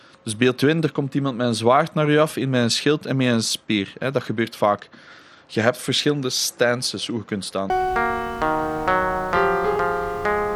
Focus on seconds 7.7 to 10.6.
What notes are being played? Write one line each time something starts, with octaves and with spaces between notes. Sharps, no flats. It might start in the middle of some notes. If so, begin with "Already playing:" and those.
Already playing: F#4
A#3
D#3
F#3
F3 G4
G#4
F3
G#3